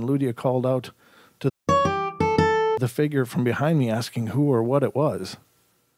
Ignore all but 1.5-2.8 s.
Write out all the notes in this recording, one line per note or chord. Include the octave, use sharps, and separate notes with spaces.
C#5
G4
A4
A4